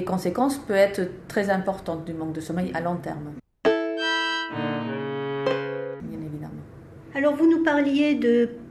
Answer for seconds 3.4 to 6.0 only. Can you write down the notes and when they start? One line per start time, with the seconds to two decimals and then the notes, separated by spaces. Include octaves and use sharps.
3.65 E4 A4
3.99 B5 E6 G6
4.50 A#2 D3 D#4
4.88 C#3
5.46 B4 C5